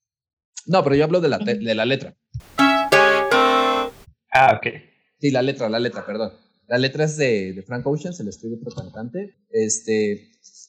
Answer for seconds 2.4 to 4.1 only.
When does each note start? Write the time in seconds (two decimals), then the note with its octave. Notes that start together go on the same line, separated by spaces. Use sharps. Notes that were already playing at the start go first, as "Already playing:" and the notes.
2.59 C#4 E5
2.92 D3 G#3 C#4 G4 C#5 G#5
3.31 A3 C4 D4 A#4